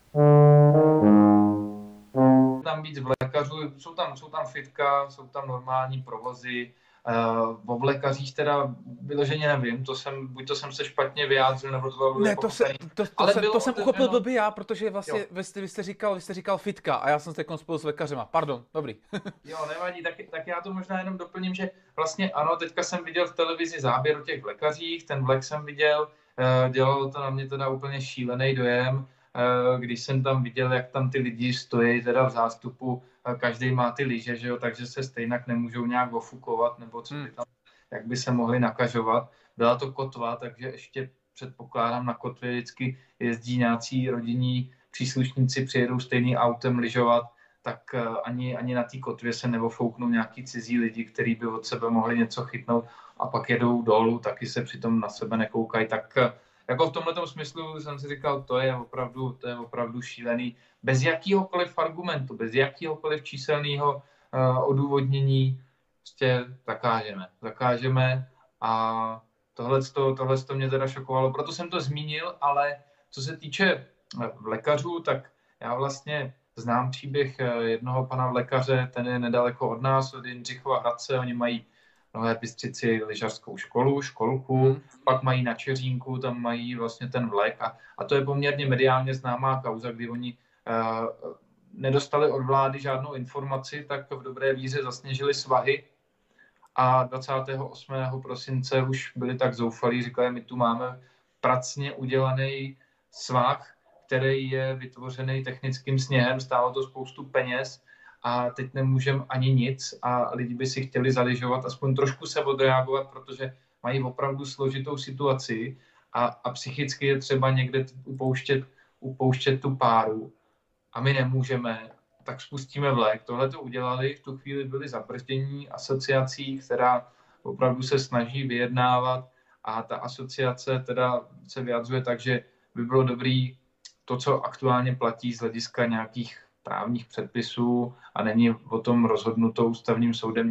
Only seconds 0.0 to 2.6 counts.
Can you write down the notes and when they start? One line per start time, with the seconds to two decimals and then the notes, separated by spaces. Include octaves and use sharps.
0.16 D3
0.73 D#3
1.01 G#2
2.15 C3